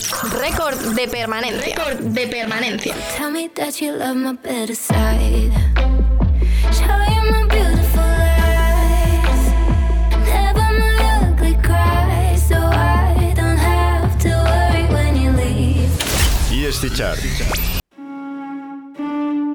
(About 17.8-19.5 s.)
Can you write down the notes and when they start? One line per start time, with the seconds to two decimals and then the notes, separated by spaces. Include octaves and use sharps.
17.96 C#4
18.96 D4